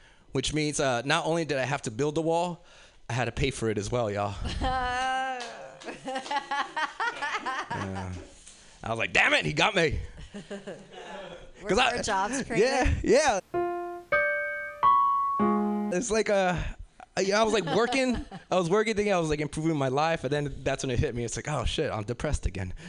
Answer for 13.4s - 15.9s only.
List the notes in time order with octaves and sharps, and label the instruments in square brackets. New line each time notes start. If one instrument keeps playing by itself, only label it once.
[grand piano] F4
[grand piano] D5 [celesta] D#6 G6 C#7
[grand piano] B5 [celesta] C#6
[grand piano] G#3 F4